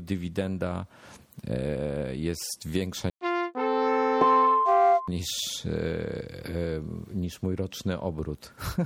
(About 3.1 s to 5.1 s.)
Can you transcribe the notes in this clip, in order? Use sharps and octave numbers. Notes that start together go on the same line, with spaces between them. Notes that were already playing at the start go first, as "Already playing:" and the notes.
F4
C4 A4
C6
G4 F5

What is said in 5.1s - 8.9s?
niż, e, e, niż mój roczny obrót.